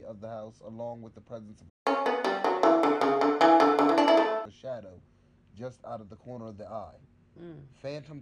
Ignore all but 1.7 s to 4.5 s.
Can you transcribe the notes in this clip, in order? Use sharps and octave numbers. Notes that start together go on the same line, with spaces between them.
C#4
B3
G3
F#3
E3
D3
C#3
D3
E3
D3
D3
E3
D4
E4
A3